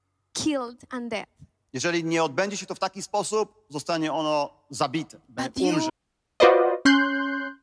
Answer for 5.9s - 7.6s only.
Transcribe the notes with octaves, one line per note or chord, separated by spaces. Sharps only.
F4 F#4 B4 C5 D5 D#5
C#4 C6 F#6 G6